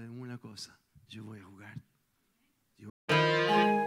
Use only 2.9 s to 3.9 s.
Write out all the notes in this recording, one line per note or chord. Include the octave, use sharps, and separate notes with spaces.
D#3 F3 E4
G#3 G#5